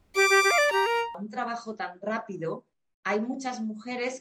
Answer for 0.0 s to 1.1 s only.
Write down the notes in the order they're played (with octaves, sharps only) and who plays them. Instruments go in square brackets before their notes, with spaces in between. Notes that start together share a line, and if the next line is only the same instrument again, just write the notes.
[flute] G4 [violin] D6
[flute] G4
G4
F5
D5
[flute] G4 [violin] A#5
[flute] A#4